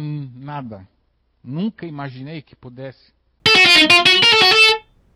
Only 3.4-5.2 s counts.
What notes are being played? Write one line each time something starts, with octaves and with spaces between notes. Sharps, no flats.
A4
F#4
F4
D#4
F4
F#4
A#4
A4
F#4
A4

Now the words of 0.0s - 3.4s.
nada. Nunca imaginei que pudesse